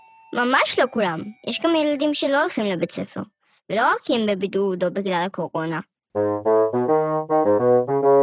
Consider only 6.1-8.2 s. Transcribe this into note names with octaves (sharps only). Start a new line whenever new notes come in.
G#2
A2
B2
D#3
D#3
G#2
B2
C#3
C#3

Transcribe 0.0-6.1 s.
ממש לא כולם. יש גם ילדים שלא הולכים לבית ספר. ולא רק כי הם בבידוד או בגלל הקורונה.